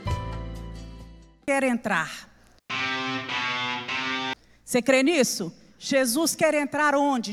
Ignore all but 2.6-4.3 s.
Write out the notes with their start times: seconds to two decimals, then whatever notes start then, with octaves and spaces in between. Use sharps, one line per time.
2.71 C3
3.30 B2
3.89 C3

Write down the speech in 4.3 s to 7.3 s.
Você crê nisso? Jesus quer entrar onde?